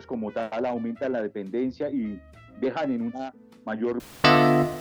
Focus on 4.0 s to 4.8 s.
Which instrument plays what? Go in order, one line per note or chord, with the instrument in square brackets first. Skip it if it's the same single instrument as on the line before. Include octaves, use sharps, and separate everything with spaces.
[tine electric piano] D3 B3 F4 D#5 E5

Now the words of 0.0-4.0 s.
como tal aumentan la dependencia y dejan en una mayor